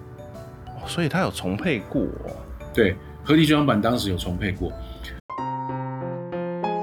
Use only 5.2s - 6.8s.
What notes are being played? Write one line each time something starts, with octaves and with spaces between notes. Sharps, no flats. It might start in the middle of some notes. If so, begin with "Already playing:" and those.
C6
C3 A#5
C3
F3
F3
G#3 G#5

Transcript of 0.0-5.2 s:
所以他有重配过，对。合体剧场版当时有重配过，